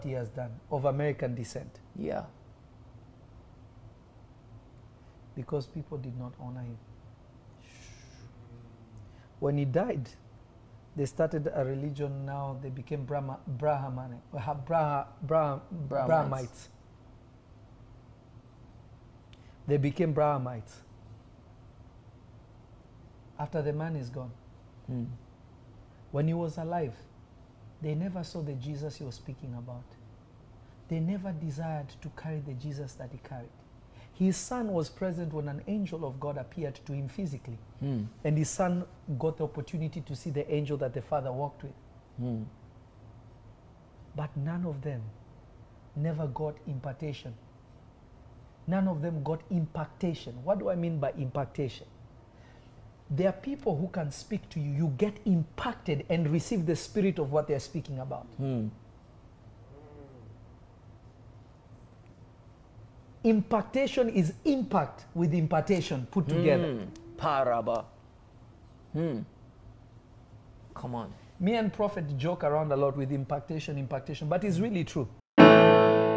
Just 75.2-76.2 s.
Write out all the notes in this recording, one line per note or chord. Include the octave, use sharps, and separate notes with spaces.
A2 E3 A3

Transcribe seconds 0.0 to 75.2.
he has done, of American descent, Yeah. because people did not honor him. When he died, they started a religion now, they became Brahma, Brahmane, Bra, Bra, Bra, Branhamites. They became Branhamites. After the man is gone. Hmm. When he was alive, they never saw the Jesus he was speaking about. They never desired to carry the Jesus that he carried. His son was present when an angel of God appeared to him physically. Hmm. And his son got the opportunity to see the angel that the father walked with. Hmm. But none of them never got impartation. None of them got impactation. What do I mean by impactation? There are people who can speak to you, you get impacted and receive the spirit of what they're speaking about. Hmm. Impactation is impact with impartation put together. Hmm. Paraba. Hmm. Come on. Me and Prophet joke around a lot with impactation, impactation, but it's really true.